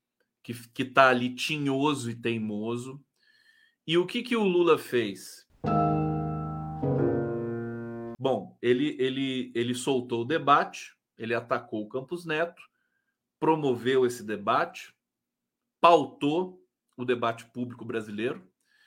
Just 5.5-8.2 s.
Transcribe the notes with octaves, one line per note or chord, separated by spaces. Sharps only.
D#2 G#2 F5 E6
F#1 C#3 B3
A#2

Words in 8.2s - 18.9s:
Bom, ele, ele, ele soltou o debate, ele atacou o Campos Neto, promoveu esse debate, pautou o debate público brasileiro,